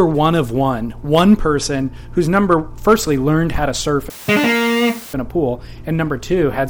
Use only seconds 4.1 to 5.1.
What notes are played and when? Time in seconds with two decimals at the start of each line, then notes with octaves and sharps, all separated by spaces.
4.29 G#3
4.36 D4
4.44 A#3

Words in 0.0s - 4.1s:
are one of one one person who's number firstly learned how to surf